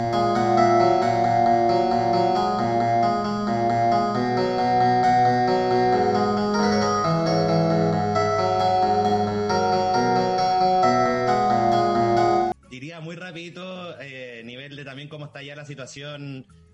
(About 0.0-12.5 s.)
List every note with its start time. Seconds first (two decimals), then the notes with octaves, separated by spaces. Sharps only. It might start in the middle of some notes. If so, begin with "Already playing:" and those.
Already playing: A#2
0.13 G#3 G#5
0.35 A#2 F#5
0.57 A#2 E5
0.80 F#3
1.02 A#2 F#5
1.24 A#2
1.46 A#2
1.69 F#3
1.92 A#2
2.13 F#3
2.35 G#3 G#5
2.59 A#2
2.80 A#2
3.03 G#3
3.25 G#3
3.47 A#2
3.70 A#2
3.92 G#3
4.15 B2
4.37 F#3
4.58 B2
4.81 B2
5.03 B2 F#5
5.25 B2
5.48 F#3
5.71 B2
5.93 G#2
6.15 G#3
6.37 G#3
6.54 A#4
6.59 G#2 B4
6.72 C#5
6.82 G#3 D#5
7.04 E3
7.26 G#2 C#5
7.49 E3
7.70 G#2
7.93 G#2
8.15 G#2 E5
8.39 F#3
8.60 F#3 G#5
8.83 G#2
9.05 G#2 G#5
9.27 G#2
9.50 F#3 A#4
9.72 F#3
9.94 B2 A#4
10.16 F#3
10.38 F#3 C#5
10.61 F#3
10.83 B2 E5
11.06 B2
11.27 G#3 F#5
11.50 A#2
11.72 G#3 G#5
11.95 A#2
12.17 G#3 F#5